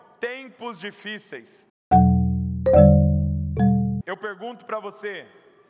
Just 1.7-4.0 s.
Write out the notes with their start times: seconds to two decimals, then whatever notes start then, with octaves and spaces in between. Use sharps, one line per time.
1.91 E2 B2 F#3 F#5
2.66 C5
2.74 E2 D3 G3 D5
3.57 B2 G3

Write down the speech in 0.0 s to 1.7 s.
tempos difíceis.